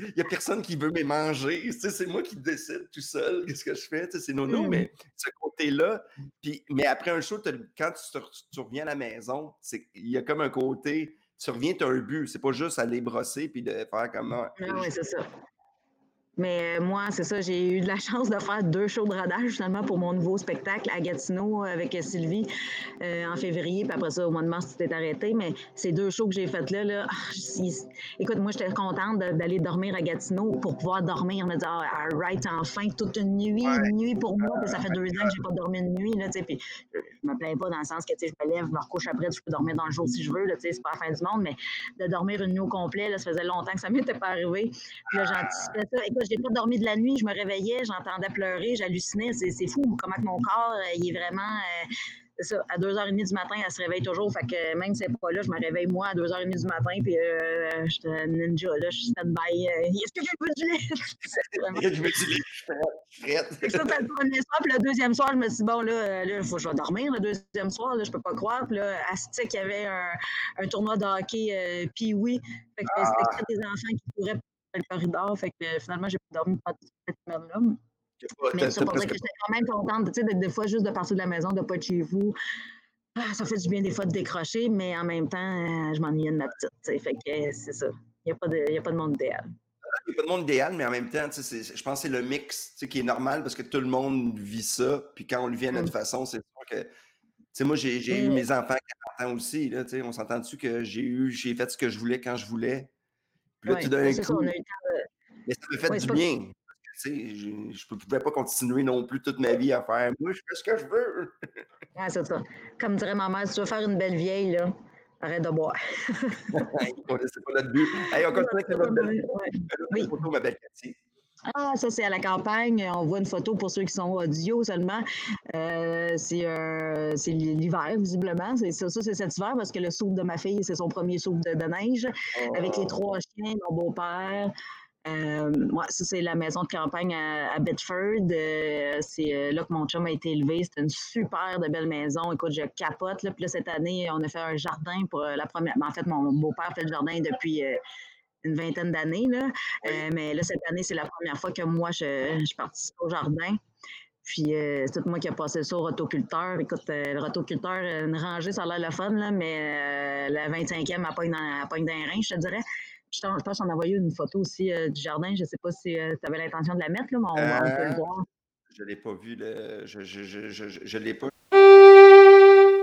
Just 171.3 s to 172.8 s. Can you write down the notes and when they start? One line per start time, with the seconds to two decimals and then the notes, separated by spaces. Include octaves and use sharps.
171.53 G4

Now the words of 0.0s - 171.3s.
il n'y a personne qui veut me manger. Tu sais, c'est moi qui décide tout seul qu'est-ce que je fais. Tu sais, c'est nono, mm. mais ce côté-là. Puis, mais après un show, quand tu, reviens à la maison, il y a comme un côté. Tu reviens, tu as un but. C'est pas juste aller brosser puis de faire comme. Ah, oui, c'est ça. Mais euh, moi, c'est ça, j'ai eu de la chance de faire deux shows de rodage justement pour mon nouveau spectacle à Gatineau avec Sylvie euh, en février. Puis après ça, au mois de mars, tu t'es arrêté. Mais ces deux shows que j'ai faits là, là ah, écoute, moi, j'étais contente d'aller dormir à Gatineau pour pouvoir dormir. On a dit, ah, right, enfin, toute une nuit, une nuit pour moi. Puis ça fait deux ans que j'ai pas dormi une nuit. Là, puis je me plains pas dans le sens que je me lève, je me recouche après, je peux dormir dans le jour si je veux. C'est pas la fin du monde. Mais de dormir une nuit au complet, là, ça faisait longtemps que ça m'était pas arrivé. Puis là, j'anticipais ça. Écoute, j'ai pas dormi de la nuit, je me réveillais, j'entendais pleurer, j'hallucinais. C'est fou comment que mon corps, euh, il est vraiment. Euh, ça, à 2h30 du matin, elle se réveille toujours. Fait que même si c'est pas là, je me réveille moi à 2h30 du matin, puis euh, je suis ninja, là, je suis stand-by. Euh, Est-ce que j'ai pas du lait? je veux du lait? ça, c'était le premier soir. Puis le deuxième soir, je me suis dit, bon, là, il faut que je vais dormir. Le deuxième soir, là, je peux pas croire. Puis là, à Stick, il y avait un, un tournoi de hockey, puis oui. Fait que ah. c'était des enfants qui couraient le corridor. Fait que finalement, j'ai pas dormi pendant cette semaine-là. Mais ça pour dire que j'étais quand même contente, tu sais, des fois, juste de partir de la maison, de pas être chez vous. Ah, ça fait du bien des fois de décrocher, mais en même temps, euh, je m'ennuyais de ma petite. Fait que c'est ça. Il n'y a, pas de, a pas de monde idéal. Il n'y a pas de monde idéal, mais en même temps, je pense que c'est le mix qui est normal parce que tout le monde vit ça. Puis quand on le vit à notre mm. façon, c'est sûr que. sais, moi, j'ai eu mm. mes enfants à 40 ans aussi. Là, on s'entend dessus que j'ai eu, j'ai fait ce que je voulais quand je voulais? Puis là, tout d'un coup. Mais ça me fait du bien je ne pouvais pas continuer non plus toute ma vie à faire moi, je fais ce que je veux. ouais, c'est ça. Comme dirait ma mère, si tu veux faire une belle vieille, là, arrête de boire. c'est pas notre but. Hey, on continue avec notre belle, photo, ma belle Cathy. Ah, ça, c'est à la campagne. On voit une photo pour ceux qui sont audio seulement. Euh, c'est euh, l'hiver, visiblement. Ça, ça c'est cet hiver parce que le soupe de ma fille, c'est son premier soupe de, neige. Avec les trois chiens, mon beau-père. Euh, ça, c'est la maison de campagne à, Bedford. Euh, c'est euh, là que mon chum a été élevé. C'est une super belle maison. Écoute, je capote. Là. Puis là, cette année, on a fait un jardin pour la première. Ben, en fait, mon beau-père fait le jardin depuis une vingtaine d'années. Là. mais là, cette année, c'est la première fois que moi, je, je participe au jardin. Puis c'est tout moi qui ai passé ça au rotoculteur. Écoute, le rotoculteur, une rangée, ça a l'air le fun, là, mais la 25e, elle pogne dans, pogne dans les reins, je te dirais. Je pense qu'on a envoyé une photo aussi euh, du jardin. Je ne sais pas si euh, tu avais l'intention de la mettre, là, mais on, peut le euh, voir. Je ne l'ai pas vu. Je ne l'ai pas.